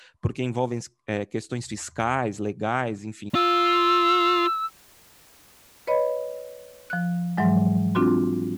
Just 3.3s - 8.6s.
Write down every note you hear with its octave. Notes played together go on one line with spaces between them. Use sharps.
F4 E6
B4 C#5 D#5 B5
F3 F#6
G#2 E3 F#3 G#3
C4 D4 F4 F#4 C6